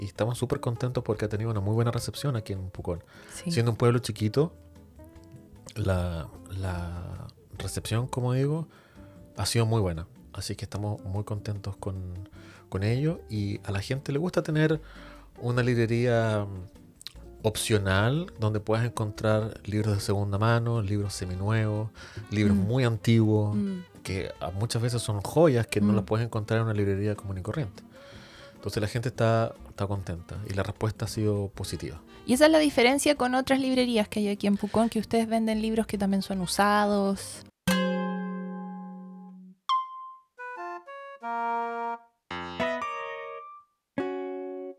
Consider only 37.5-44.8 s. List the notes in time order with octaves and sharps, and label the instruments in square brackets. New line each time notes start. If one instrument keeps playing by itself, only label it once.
[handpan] F#3 [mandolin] G#4 C5
[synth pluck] C6
[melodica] B4
F4 A5
C#5
A#3 A#4
[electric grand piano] F2
[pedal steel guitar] B3 B4 D#5 [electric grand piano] E5
[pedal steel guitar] A#4 C#5 D#5 [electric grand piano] D6
[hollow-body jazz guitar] C#4 F#4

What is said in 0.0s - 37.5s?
y estamos súper contentos porque ha tenido una muy buena recepción aquí en Pucón. sí. Siendo un pueblo chiquito, la, la recepción, como digo, ha sido muy buena. Así que estamos muy contentos con, con ello. Y a la gente le gusta tener una librería opcional donde puedes encontrar libros de segunda mano, libros seminuevos, libros Mm. muy antiguos, Mm. Que muchas veces son joyas que no Mm. las puedes encontrar en una librería común y corriente. Entonces la gente está, está contenta y la respuesta ha sido positiva. Y esa es la diferencia con otras librerías que hay aquí en Pucón, que ustedes venden libros que también son usados.